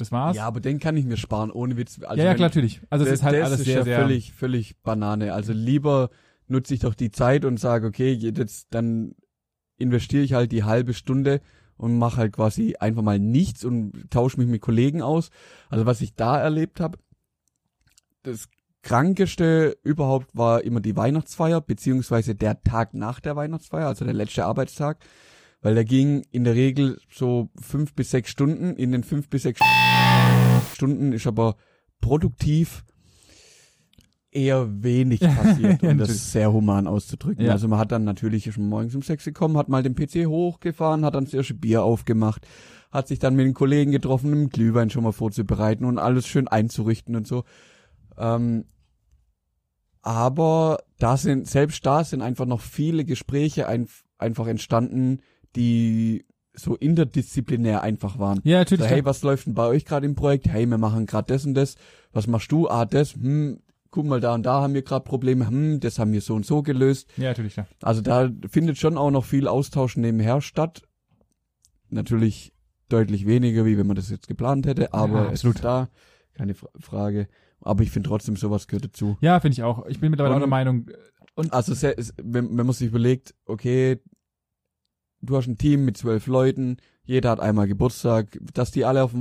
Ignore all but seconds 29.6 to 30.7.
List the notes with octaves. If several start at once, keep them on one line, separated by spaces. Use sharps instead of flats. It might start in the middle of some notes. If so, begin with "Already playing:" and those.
B1 A5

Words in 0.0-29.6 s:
das war's. Ja, aber den kann ich mir sparen, ohne Witz. Also ja, ja, klar, natürlich. Also es das, ist halt das alles ist sehr, ja sehr, völlig, völlig Banane. Also lieber nutze ich doch die Zeit und sage, okay, jetzt dann investiere ich halt die halbe Stunde und mache halt quasi einfach mal nichts und tausche mich mit Kollegen aus. Also was ich da erlebt habe, das krankeste überhaupt war immer die Weihnachtsfeier, beziehungsweise der Tag nach der Weihnachtsfeier, also der letzte Arbeitstag. Weil der ging in der Regel so fünf bis sechs Stunden. In den fünf bis sechs